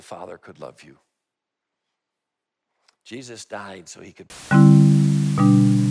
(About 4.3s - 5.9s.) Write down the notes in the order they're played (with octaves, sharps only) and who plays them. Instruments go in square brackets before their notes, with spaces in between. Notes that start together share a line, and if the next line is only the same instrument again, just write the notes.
[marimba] D3 G3 C4 E4
B2 G3 D4